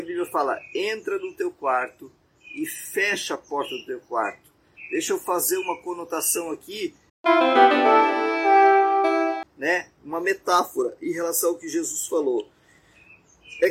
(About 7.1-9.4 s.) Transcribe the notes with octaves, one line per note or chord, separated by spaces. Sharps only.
E4 F4
C4
B3 G4
D4
E4 A4
G4
E4